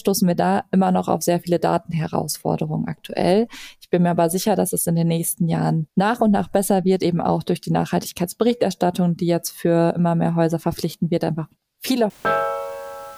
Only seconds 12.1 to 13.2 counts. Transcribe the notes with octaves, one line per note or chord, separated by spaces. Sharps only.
A#4 C#5 E5 G#5 E6 G6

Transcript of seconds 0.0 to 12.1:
stoßen wir da immer noch auf sehr viele Datenherausforderungen aktuell. Ich bin mir aber sicher, dass es in den nächsten Jahren nach und nach besser wird, eben auch durch die Nachhaltigkeitsberichterstattung, die jetzt für immer mehr Häuser verpflichten wird. Einfach viele